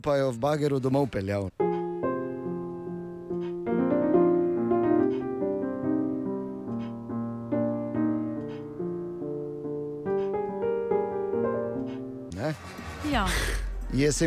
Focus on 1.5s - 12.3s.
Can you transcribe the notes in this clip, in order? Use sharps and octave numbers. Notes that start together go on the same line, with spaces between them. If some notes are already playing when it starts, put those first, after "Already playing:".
F3 G#4
C3 C5
F3
F3
F3
A#3
F3
C4
D4
D#4
F3 F4
A#2
F4
D#4
F4
C3 G4
G4
G3 D4
C4
C3 D#4
G3
A#2
A#2
A#2 D4
A#2 D#4
D3
F3
D3
D3
G3 G4
G#4
G3
A#4
G3 G#4
G4
A#2 A#4
C5
D5
C3